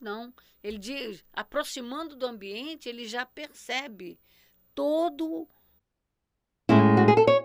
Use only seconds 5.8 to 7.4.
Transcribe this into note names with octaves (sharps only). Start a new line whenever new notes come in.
A2 G#3 C#4 E4
F#4
G#4
A4
C#5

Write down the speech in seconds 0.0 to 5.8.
não. Ele diz, aproximando do ambiente, ele já percebe todo